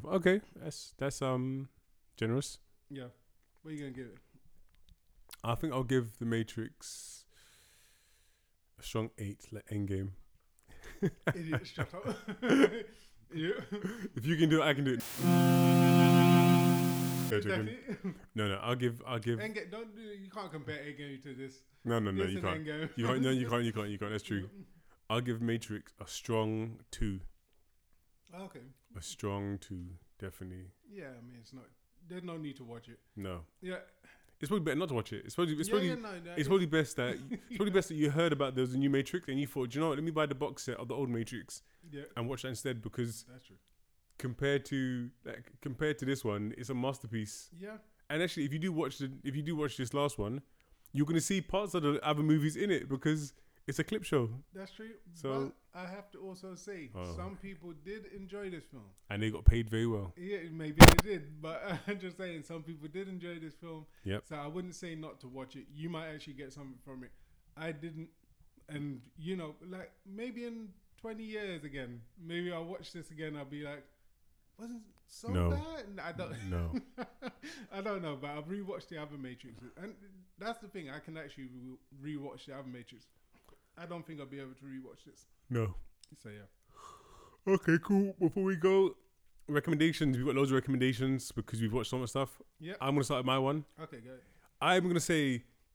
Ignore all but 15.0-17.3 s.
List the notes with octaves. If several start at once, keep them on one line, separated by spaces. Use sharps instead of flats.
C3 F3 C4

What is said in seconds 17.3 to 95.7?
No, exactly. no, no. I'll give. I'll give. Endgame, don't do, you can't compare Endgame to this. No, no, no. This You can't. Endgame. You can't. No, you can't. You can't. You can't. That's true. I'll give Matrix a strong two. Okay. A strong two, definitely. Yeah, I mean, it's not. There's no need to watch it. No, Yeah. It's probably better not to watch it. It's probably. It's yeah, probably. yeah, no, no, It's probably best that it's probably best that you heard about there was a new Matrix and you thought, "Do you know what? Let me buy the box set of the old Matrix yeah, and watch that instead because that's true. compared to like compared to this one, it's a masterpiece. Yeah, And actually, if you do watch the if you do watch this last one, you're gonna see parts of the other movies in it because it's a clip show that's true. So- but I have to also say, Oh. some people did enjoy this film. and they got paid very well. Yeah, maybe they did, but I'm just saying some people did enjoy this film. Yep. So I wouldn't say not to watch it. You might actually get something from it. I didn't, and you know, like maybe in 20 years again, maybe I'll watch this again. I'll be like, wasn't so No. bad. I don't. No, I don't know, but I've rewatched the other Matrix, and that's the thing. I can actually re- rewatch the other Matrix. I don't think I'll be able to rewatch this. no. So yeah, Okay, cool. Before we go, recommendations. We've got loads of recommendations because we've watched so much stuff. yeah. I'm gonna start with my one. Okay, go. I'm gonna say